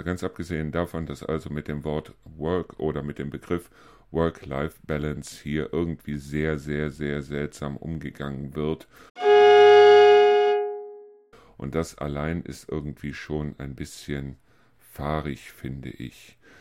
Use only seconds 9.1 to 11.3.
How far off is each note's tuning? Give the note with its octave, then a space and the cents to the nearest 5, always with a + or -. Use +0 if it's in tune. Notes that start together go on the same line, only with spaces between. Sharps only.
G#4 +0 F#5 -45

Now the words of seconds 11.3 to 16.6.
Und das allein ist irgendwie schon ein bisschen fahrig, finde ich.